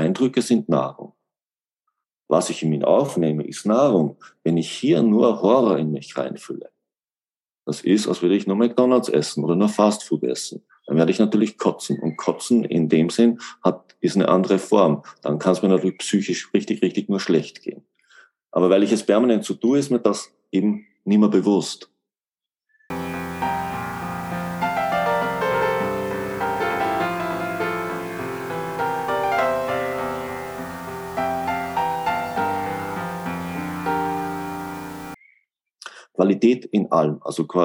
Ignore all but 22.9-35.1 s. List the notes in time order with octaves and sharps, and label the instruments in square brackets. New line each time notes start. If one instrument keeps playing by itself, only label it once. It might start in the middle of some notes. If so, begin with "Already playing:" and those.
Already playing: [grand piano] F2 C3 E3
F2
C2 G5 A#5
A#2
F3
F3
C2 F5 A5
E5 G5
F3 D5 F5
A#4 D5
C2 A#4 D5
A4 C5
C3 A#4
A4 C5
G2
A1
A1 G4 A#4
F4 A4
A1
E4 G4
F3 F4
E4
A1
F4
F3 F4 A4
A1
C3
E3
C3 G4 A#4
C3 A#4 D5
G5
F5
E2 C5 E5
C3 D5 F5
E2
E2
F2
C3
F2 E5 G5
C3 F5 A5
E3 G5 A#5
G1 F5 A5
G2 G4 A#4
E3
F3
F2
D3
D3 G4 A#4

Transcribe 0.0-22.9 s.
Eindrücke sind Nahrung. Was ich in mir aufnehme, ist Nahrung. Wenn ich hier nur Horror in mich reinfülle, das ist, als würde ich nur McDonalds essen oder nur Fastfood essen. Dann werde ich natürlich kotzen. Und kotzen in dem Sinn hat, ist eine andere Form. Dann kann es mir natürlich psychisch richtig, richtig nur schlecht gehen. Aber weil ich es permanent so tue, ist mir das eben nicht mehr bewusst.